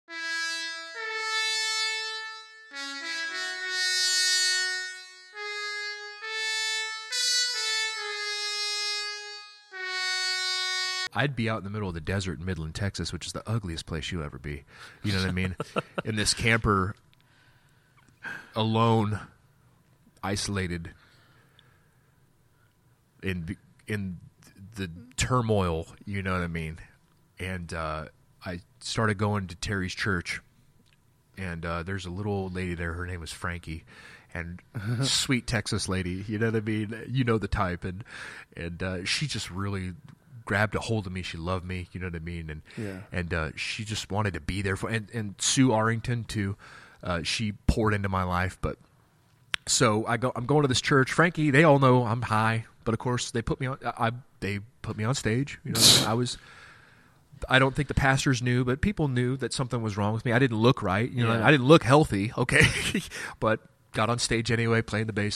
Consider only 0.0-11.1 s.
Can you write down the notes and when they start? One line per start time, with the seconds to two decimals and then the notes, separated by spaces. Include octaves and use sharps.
0.10 E4
0.97 A4
2.72 C#4
3.02 E4
3.31 F#4
3.60 F#4
5.36 G#4
6.23 A4
7.11 B4
7.55 A4
7.98 G#4
9.74 F#4